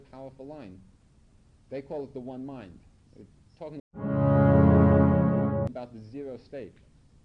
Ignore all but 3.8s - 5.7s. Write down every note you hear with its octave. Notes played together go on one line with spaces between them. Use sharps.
F2 A2 C#3 G#3 C#4